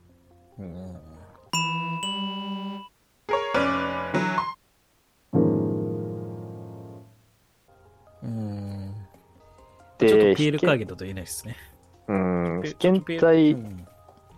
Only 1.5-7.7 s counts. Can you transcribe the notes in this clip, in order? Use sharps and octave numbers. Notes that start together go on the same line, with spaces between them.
E3 B5 E7
G3 F#7
G#4 A#4 C#5
F1 C#4 B4 D5 D6
D3 E3 F#3
C6
F#2 A2 D#3 F3 G#3 A#3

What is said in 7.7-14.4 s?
うん。で、ちょっとピエールカーゲットと言えないですね。うん、え被験ちょっとピエール体、被うん